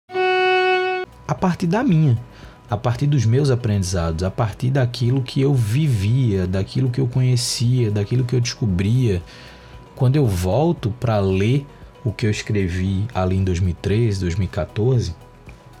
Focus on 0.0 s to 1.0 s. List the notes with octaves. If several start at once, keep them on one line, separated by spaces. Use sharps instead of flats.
F#4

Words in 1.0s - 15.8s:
a partir da minha a partir dos meus aprendizados, a partir daquilo que eu vivia, daquilo que eu conhecia, daquilo que eu descobria. Quando eu volto para ler o que eu escrevi ali em 2013, 2014,